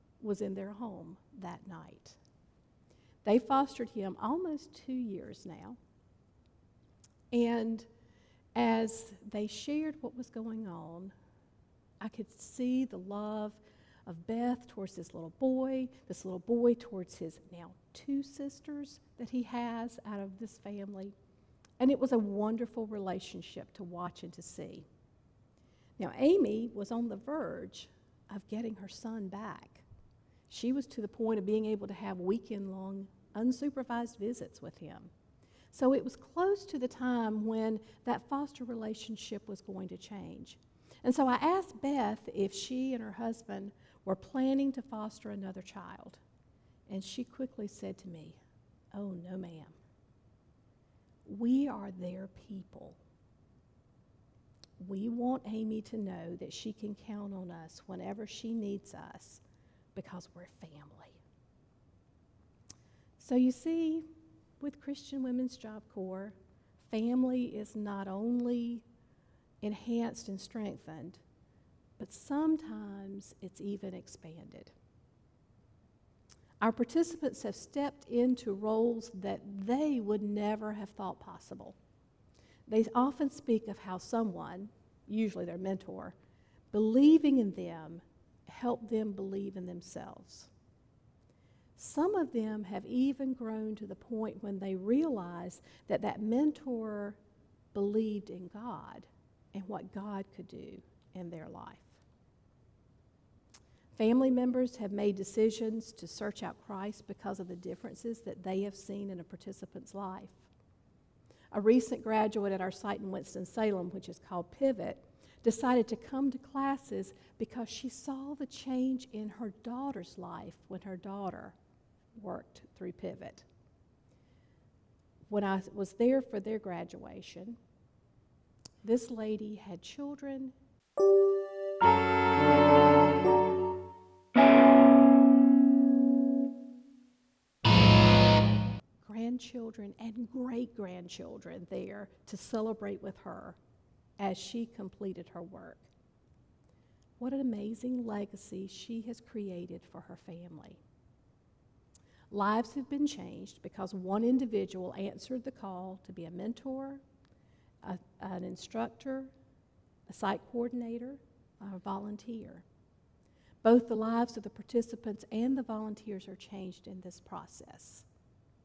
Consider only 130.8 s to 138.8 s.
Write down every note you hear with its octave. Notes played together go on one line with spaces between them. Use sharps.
G4 D5
F#2 F#3 A4 A#5 F6
D3
F#4 D5 A#5
B3 C#4 E5 G#5
B1 E2 A2 F3 G#3 D#4 B4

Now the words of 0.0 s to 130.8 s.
was in their home that night. They fostered him almost two years now. And as they shared what was going on, I could see the love of Beth towards this little boy, this little boy towards his now two sisters that he has out of this family. And it was a wonderful relationship to watch and to see. Now, Amy was on the verge of getting her son back. She was to the point of being able to have weekend long unsupervised visits with him. So it was close to the time when that foster relationship was going to change. And so I asked Beth if she and her husband were planning to foster another child. And she quickly said to me, Oh, no, ma'am. We are their people. We want Amy to know that she can count on us whenever she needs us because we're family. So you see, with Christian Women's Job Corps, family is not only enhanced and strengthened, but sometimes it's even expanded. Our participants have stepped into roles that they would never have thought possible. They often speak of how someone, usually their mentor, believing in them helped them believe in themselves. Some of them have even grown to the point when they realize that that mentor believed in God and what God could do in their life. Family members have made decisions to search out Christ because of the differences that they have seen in a participant's life. A recent graduate at our site in Winston-Salem, which is called Pivot, decided to come to classes because she saw the change in her daughter's life when her daughter worked through Pivot. When I was there for their graduation, this lady had children,